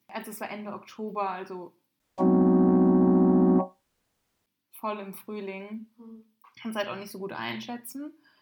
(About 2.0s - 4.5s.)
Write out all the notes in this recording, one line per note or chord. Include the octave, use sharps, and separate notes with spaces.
F#3 G#3 B3 C4 D#4 F#4